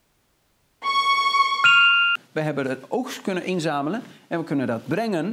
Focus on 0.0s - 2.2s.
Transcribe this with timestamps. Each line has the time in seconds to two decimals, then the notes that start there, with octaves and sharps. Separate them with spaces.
0.86 C#6
1.64 F6 D#7 F7